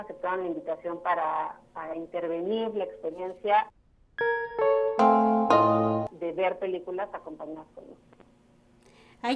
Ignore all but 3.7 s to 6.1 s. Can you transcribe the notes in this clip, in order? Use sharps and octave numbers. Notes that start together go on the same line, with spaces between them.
A#4 G#6
A4 C#5
A3 C4 F5 G5 G#5
A2 F4 D#5 D#6